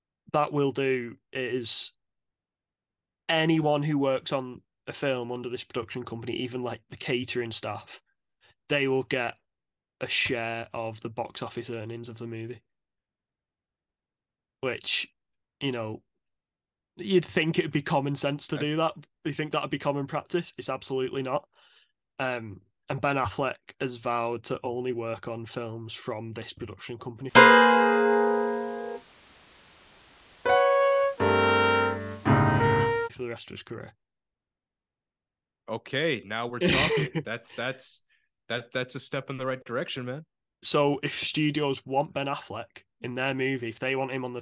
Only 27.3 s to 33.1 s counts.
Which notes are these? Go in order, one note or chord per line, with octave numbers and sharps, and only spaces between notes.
A#3 G#4 B4 C5
B4 C#5 F#5
G2 A3 C4 A#4
G1 C#2 A2 D#4
A#4